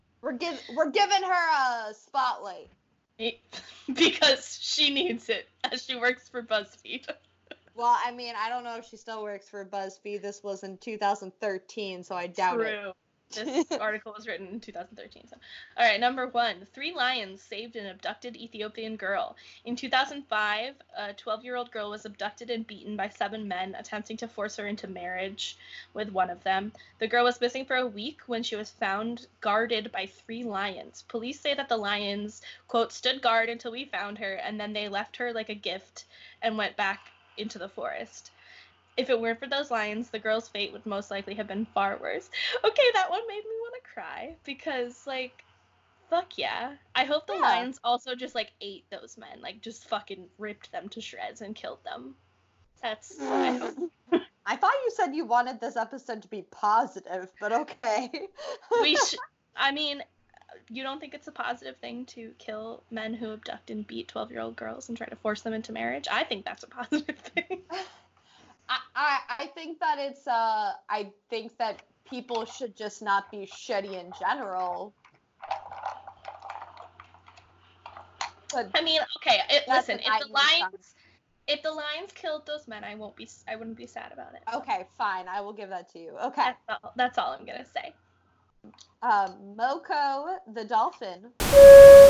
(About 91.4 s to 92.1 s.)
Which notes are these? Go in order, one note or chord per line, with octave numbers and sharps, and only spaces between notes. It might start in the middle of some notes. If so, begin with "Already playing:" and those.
C#5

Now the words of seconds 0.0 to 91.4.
we're give we're giving her a spotlight. because she needs it as she works for BuzzFeed. well, I mean, I don't know if she still works for BuzzFeed. This was in 2013, so I doubt True. it. This article was written in 2013. So, all right, number one: three lions saved an abducted Ethiopian girl. In 2005, a 12-year-old girl was abducted and beaten by seven men attempting to force her into marriage with one of them. The girl was missing for a week when she was found guarded by three lions. Police say that the lions quote stood guard until we found her, and then they left her like a gift and went back into the forest if it weren't for those lions, the girl's fate would most likely have been far worse. Okay, that one made me want to cry because, like, fuck yeah. I hope the yeah. lions also just, like, ate those men, like, just fucking ripped them to shreds and killed them. That's what I hope. I thought you said you wanted this episode to be positive, but okay. we should. I mean, you don't think it's a positive thing to kill men who abduct and beat 12 year old girls and try to force them into marriage? I think that's a positive thing. I, I think that it's uh I think that people should just not be shitty in general. But I mean, okay, it, listen, if the lions if the lions killed those men, I won't be I wouldn't be sad about it. Okay, fine. I will give that to you. Okay. That's all, that's all I'm going to say. Um, Moko the dolphin